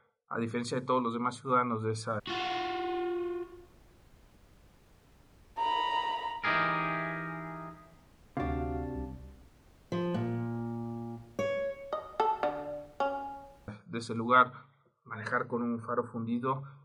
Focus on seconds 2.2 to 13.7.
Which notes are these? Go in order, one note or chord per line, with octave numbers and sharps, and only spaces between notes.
F4 F#4
A#5 B5
E3 D#4 G4 G#4 A#4
D2 C3 D4 F#4 F5
C2
F3
A#2
C#5
D#5
A4
D3
C#4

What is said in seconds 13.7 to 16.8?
ese lugar, manejar con un faro fundido,